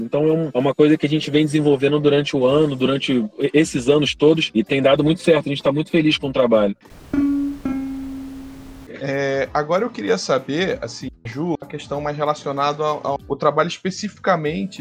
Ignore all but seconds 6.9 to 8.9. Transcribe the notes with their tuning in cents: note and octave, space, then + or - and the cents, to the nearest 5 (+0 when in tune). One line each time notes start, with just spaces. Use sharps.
C#4 +30
C4 +45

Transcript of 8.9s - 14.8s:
É, agora eu queria saber, assim, Ju, a questão mais relacionada ao, ao trabalho especificamente